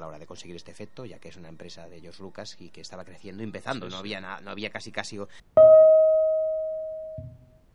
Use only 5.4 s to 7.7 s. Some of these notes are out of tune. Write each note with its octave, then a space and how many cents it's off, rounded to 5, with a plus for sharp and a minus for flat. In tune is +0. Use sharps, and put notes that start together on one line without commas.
D#5 +25